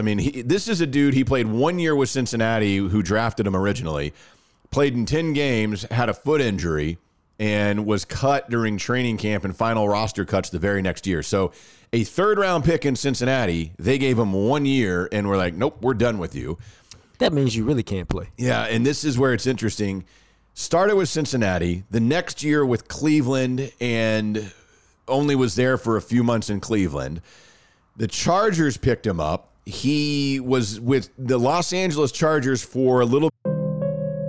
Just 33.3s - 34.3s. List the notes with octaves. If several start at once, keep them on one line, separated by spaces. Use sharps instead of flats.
C2 C3 D#3 G3 C5
C#5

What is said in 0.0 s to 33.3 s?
I mean, he, this is a dude, he played one year with Cincinnati, who drafted him originally, played in 10 games, had a foot injury, and was cut during training camp and final roster cuts the very next year. So, a third round pick in Cincinnati, they gave him one year and were like, nope, we're done with you. That means you really can't play. Yeah, and this is where it's interesting. Started with Cincinnati, the next year with Cleveland, and only was there for a few months in Cleveland. The Chargers picked him up, he was with the Los Angeles Chargers for a little